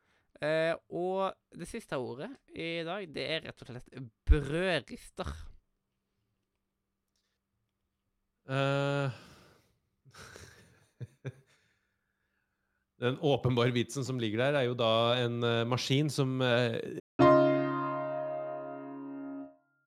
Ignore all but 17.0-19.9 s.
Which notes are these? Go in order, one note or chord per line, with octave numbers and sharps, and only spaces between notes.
C#3 D#4 F4 D#5 C6